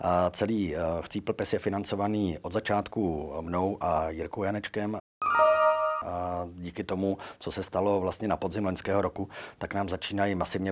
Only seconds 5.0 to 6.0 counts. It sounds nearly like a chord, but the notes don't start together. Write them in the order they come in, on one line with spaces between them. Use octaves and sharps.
D#6 D6 F6 A#5 D#5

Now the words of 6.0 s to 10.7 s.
a díky tomu, co se stalo vlastně na podzim loňského roku, tak nám začínají masivně